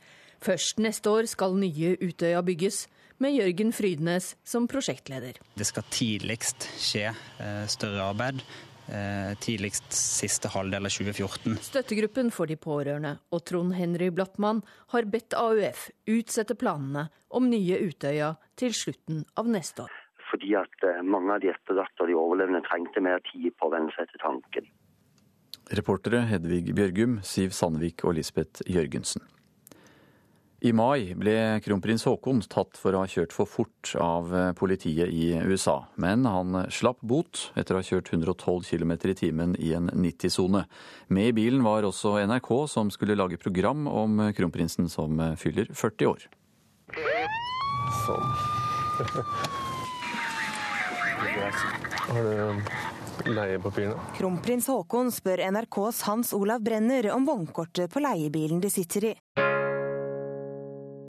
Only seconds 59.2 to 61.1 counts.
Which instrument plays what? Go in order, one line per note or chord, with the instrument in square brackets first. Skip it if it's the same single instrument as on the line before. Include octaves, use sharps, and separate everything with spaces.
[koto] C#3 G#3 C#4 F4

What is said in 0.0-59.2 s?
Først neste år skal nye Utøya bygges, med Jørgen Frydnes som prosjektleder. Det skal tidligst skje eh, større arbeid Eh, tidligst siste halvdel av 2014. Støttegruppen for de pårørende og Trond Henry Blattmann har bedt AUF utsette planene om nye Utøya til slutten av neste år. Fordi at eh, mange av de etterlatte og de overlevende trengte mer tid på å venne seg til tanken. Reportere Hedvig Bjørgum, Siv Sandvik og Lisbeth Jørgensen. I mai ble kronprins Haakon tatt for å ha kjørt for fort av politiet i USA, men han slapp bot etter å ha kjørt 112 km i timen i en 90-sone. Med i bilen var også NRK, som skulle lage program om kronprinsen som fyller 40 år. Sånn. leiepapirene. Kronprins Haakon spør NRKs Hans Olav Brenner om vognkortet på leiebilen de sitter i.